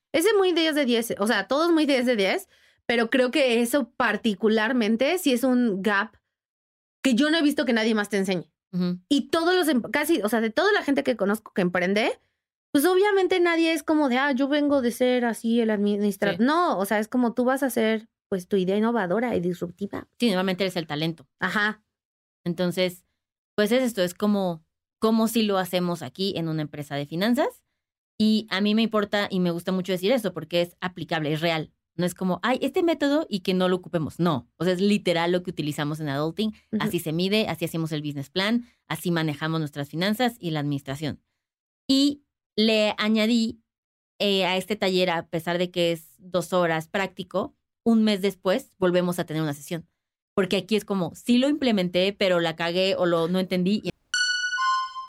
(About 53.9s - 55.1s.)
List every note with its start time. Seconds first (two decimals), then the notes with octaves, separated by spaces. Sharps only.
54.14 F#6
54.58 C6